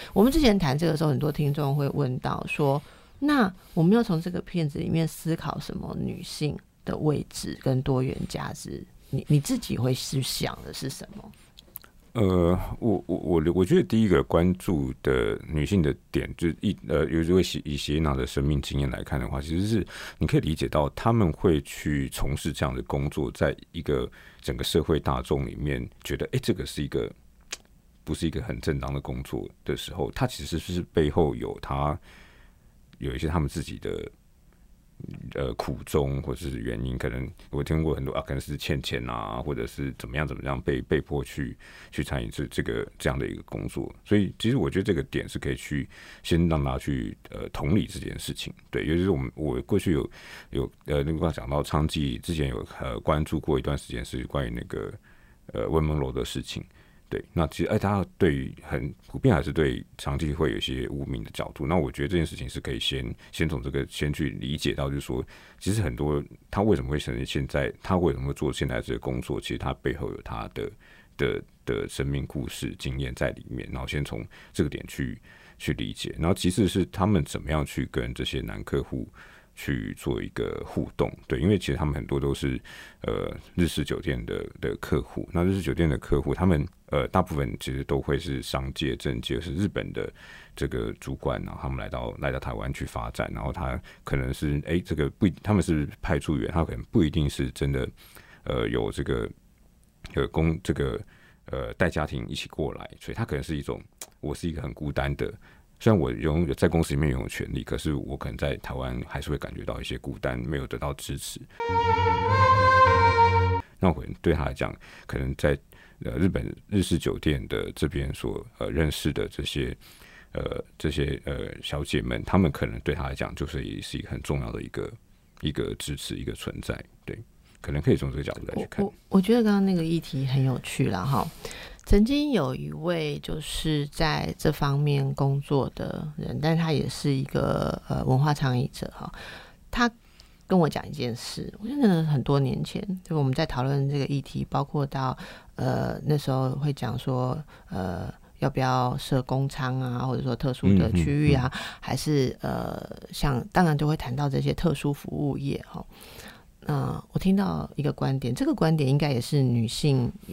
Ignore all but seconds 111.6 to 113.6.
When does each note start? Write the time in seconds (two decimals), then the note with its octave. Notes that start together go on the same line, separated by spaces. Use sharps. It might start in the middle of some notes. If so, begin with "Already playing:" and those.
Already playing: A#4
111.69 F#2
111.83 F#2
111.98 F#2
112.08 F2
112.18 F#2
112.28 G#2 C5
112.37 F#2
112.47 F2
112.57 F#2 C5
112.86 F2 A#4
113.01 F#2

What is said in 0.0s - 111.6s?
我们之前谈这个时候，很多听众会问到说。那我们要从这个片子里面思考什么女性的位置跟多元价值？你你自己会去想的是什么？呃，我我我我觉得第一个关注的女性的点，就是一呃，有如果以以谢娜的生命经验来看的话，其实是你可以理解到他们会去从事这样的工作，在一个整个社会大众里面，觉得哎，这个是一个不是一个很正当的工作的时候，它其实是背后有它。有一些他们自己的呃苦衷或者是原因，可能我听过很多啊，可能是欠钱啊，或者是怎么样怎么样被被迫去去参与这这个这样的一个工作。所以其实我觉得这个点是可以去先让他去呃同理这件事情。对，尤其是我们我过去有有呃那个讲到昌记之前有呃关注过一段时间是关于那个呃温梦楼的事情。对，那其实哎，大家对于很普遍还是对长期会有一些污名的角度。那我觉得这件事情是可以先先从这个先去理解到，就是说，其实很多他为什么会成为现在，他为什么会做现在这个工作，其实他背后有他的的的生命故事经验在里面。然后先从这个点去去理解，然后其次是他们怎么样去跟这些男客户。去做一个互动，对，因为其实他们很多都是呃日式酒店的的客户，那日式酒店的客户，他们呃大部分其实都会是商界、政界，是日本的这个主管，然后他们来到来到台湾去发展，然后他可能是哎这个不，他们是派驻员，他可能不一定是真的呃有这个呃公这个呃带家庭一起过来，所以他可能是一种我是一个很孤单的。虽然我拥有在公司里面拥有权利，可是我可能在台湾还是会感觉到一些孤单，没有得到支持。